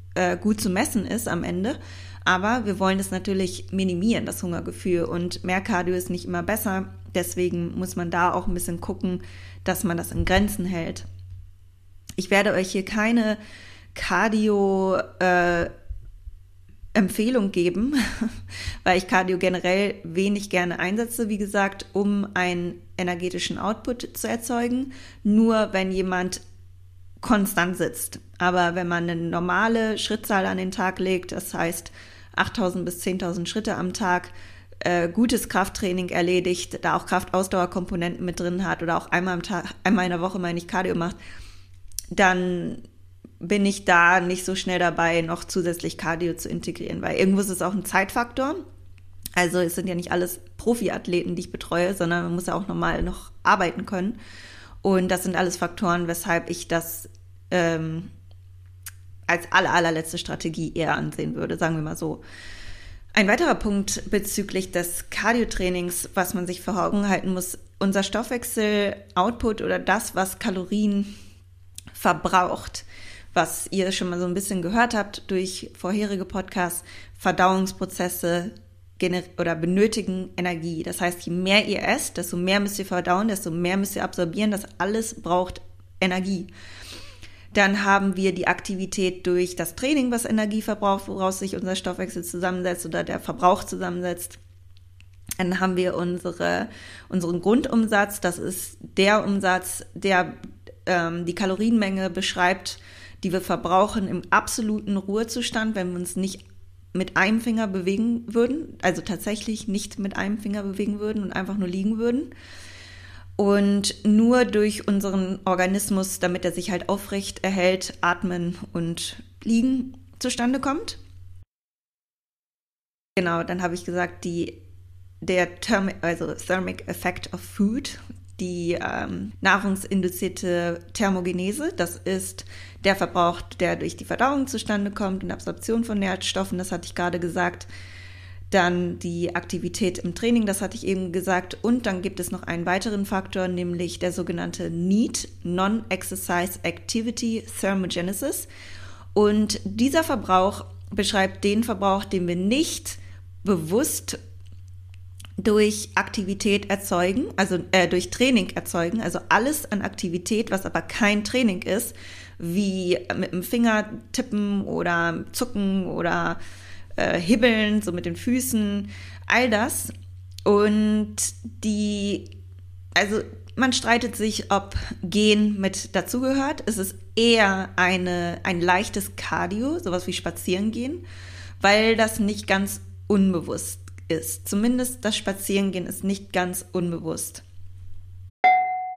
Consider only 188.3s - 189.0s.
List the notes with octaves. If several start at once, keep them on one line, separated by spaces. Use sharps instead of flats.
F#5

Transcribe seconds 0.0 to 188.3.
äh, gut zu messen ist am Ende. Aber wir wollen es natürlich minimieren, das Hungergefühl. Und mehr Cardio ist nicht immer besser. Deswegen muss man da auch ein bisschen gucken, dass man das in Grenzen hält. Ich werde euch hier keine Cardio äh, geben, weil ich Cardio generell wenig gerne einsetze, wie gesagt, um einen energetischen Output zu erzeugen. Nur wenn jemand konstant sitzt. Aber wenn man eine normale Schrittzahl an den Tag legt, das heißt 8000 bis 10.000 Schritte am Tag, äh, gutes Krafttraining erledigt, da auch Kraftausdauerkomponenten mit drin hat oder auch einmal am Tag, einmal in der Woche meine ich Cardio macht, dann bin ich da nicht so schnell dabei, noch zusätzlich Cardio zu integrieren, weil irgendwo ist es auch ein Zeitfaktor. Also es sind ja nicht alles Profiathleten, die ich betreue, sondern man muss ja auch normal noch arbeiten können. Und das sind alles Faktoren, weshalb ich das ähm, als aller, allerletzte Strategie eher ansehen würde, sagen wir mal so. Ein weiterer Punkt bezüglich des Cardio-Trainings, was man sich vor Augen halten muss, unser Stoffwechsel-Output oder das, was Kalorien verbraucht, was ihr schon mal so ein bisschen gehört habt durch vorherige Podcasts, Verdauungsprozesse, oder benötigen Energie. Das heißt, je mehr ihr esst, desto mehr müsst ihr verdauen, desto mehr müsst ihr absorbieren. Das alles braucht Energie. Dann haben wir die Aktivität durch das Training, was Energie verbraucht, woraus sich unser Stoffwechsel zusammensetzt oder der Verbrauch zusammensetzt. Dann haben wir unsere, unseren Grundumsatz. Das ist der Umsatz, der ähm, die Kalorienmenge beschreibt, die wir verbrauchen im absoluten Ruhezustand, wenn wir uns nicht mit einem Finger bewegen würden, also tatsächlich nicht mit einem Finger bewegen würden und einfach nur liegen würden und nur durch unseren Organismus, damit er sich halt aufrecht erhält, atmen und liegen zustande kommt. Genau, dann habe ich gesagt, die, der Therm also Thermic Effect of Food, die ähm, nahrungsinduzierte Thermogenese, das ist der Verbrauch, der durch die Verdauung zustande kommt und Absorption von Nährstoffen, das hatte ich gerade gesagt. Dann die Aktivität im Training, das hatte ich eben gesagt. Und dann gibt es noch einen weiteren Faktor, nämlich der sogenannte NEAT, Non-Exercise Activity Thermogenesis. Und dieser Verbrauch beschreibt den Verbrauch, den wir nicht bewusst durch Aktivität erzeugen, also äh, durch Training erzeugen, also alles an Aktivität, was aber kein Training ist, wie mit dem Finger tippen oder zucken oder äh, Hibbeln, so mit den Füßen, all das. Und die, also man streitet sich, ob Gehen mit dazugehört. Es ist eher eine, ein leichtes Cardio, sowas wie Spazierengehen, weil das nicht ganz unbewusst ist. Zumindest das Spazierengehen ist nicht ganz unbewusst.